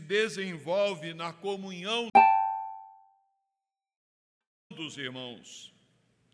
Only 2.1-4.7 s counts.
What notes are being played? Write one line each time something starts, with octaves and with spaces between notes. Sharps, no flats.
G5 A5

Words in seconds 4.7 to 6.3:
dos irmãos.